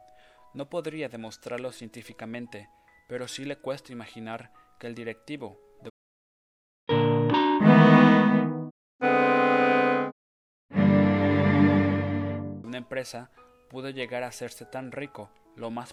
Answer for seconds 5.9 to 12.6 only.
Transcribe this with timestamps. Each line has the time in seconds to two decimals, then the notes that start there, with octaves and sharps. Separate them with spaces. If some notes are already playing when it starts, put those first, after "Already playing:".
6.89 A#2 D3 A#4
7.31 D4 F#4 A#5
7.61 D#3 E3 G#3 A3 B3
9.03 D3 G#3 B3 C4
10.74 G2 D3 E3 G3 A#3 D4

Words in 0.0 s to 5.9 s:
No podría demostrarlo científicamente, pero sí le cuesta imaginar que el directivo de